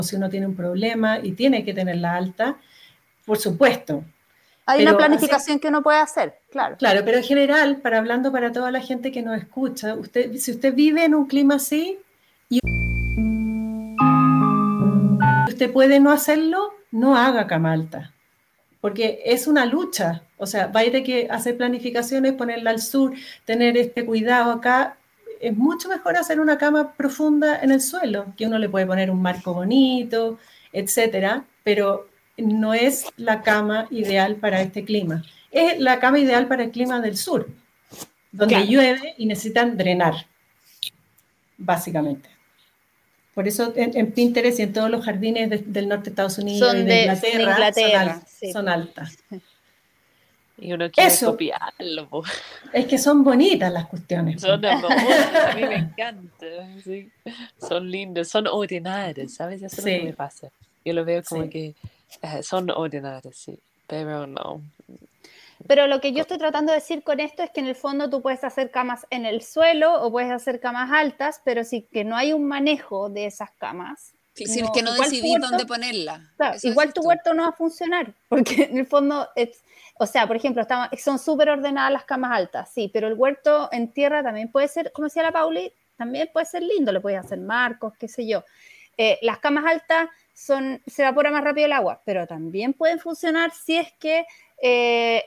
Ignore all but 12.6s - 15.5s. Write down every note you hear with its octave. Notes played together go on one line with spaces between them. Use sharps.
A#1 D7
A3
D#3 C4 G#5 C6 D#6 E7
G#3 D6
C#3 G3 G#3
C3 A5 F#6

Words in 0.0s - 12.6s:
si uno tiene un problema y tiene que tenerla alta, por supuesto. Hay una planificación que uno puede hacer, claro. Claro, pero en general, para hablando para toda la gente que nos escucha, usted, si usted vive en un clima así y